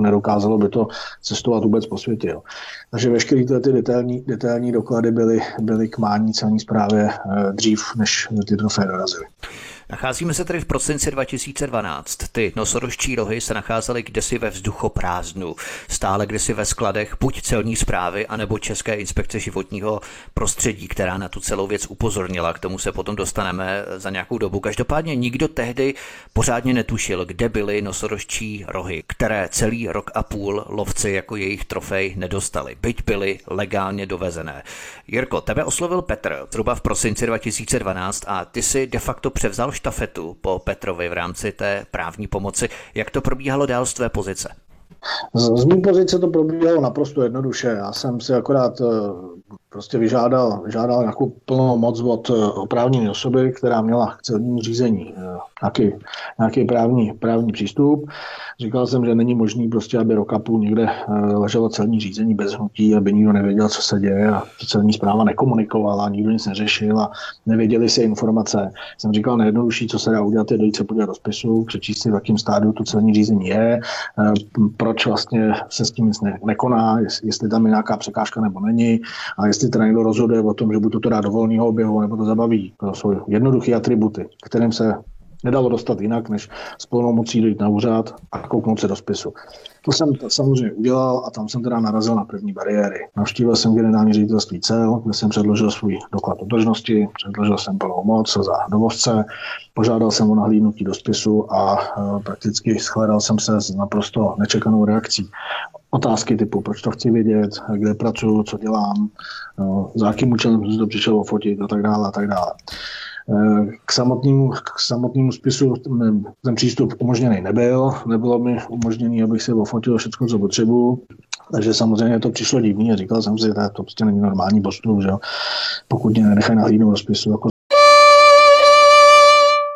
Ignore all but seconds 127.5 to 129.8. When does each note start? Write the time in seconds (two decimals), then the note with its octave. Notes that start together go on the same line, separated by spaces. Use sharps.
127.74 D5
128.63 D5